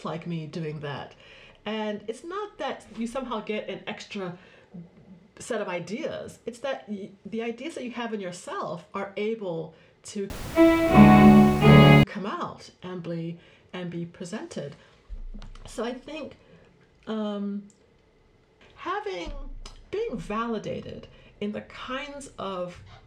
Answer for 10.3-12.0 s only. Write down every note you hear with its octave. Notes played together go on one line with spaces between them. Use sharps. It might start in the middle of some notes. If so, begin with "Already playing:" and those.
E4
D2 D3 G#3 F#4
D2 D3 F#3 G#4